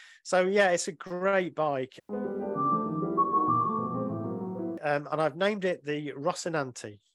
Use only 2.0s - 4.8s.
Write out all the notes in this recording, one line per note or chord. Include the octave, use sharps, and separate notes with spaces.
G#3 B3
G3
A#3 D4 G4
C#3 D6
F3 A3
D#3
G3 B3 E4
G3 C#6
A#3 D#4 F#4 C#6
A#2 D6
F3 A3
B2
G#3 C4
A2
F#3 A#3
F#3
B3 E4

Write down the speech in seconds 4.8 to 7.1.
Um, and I've named it the Rocinante.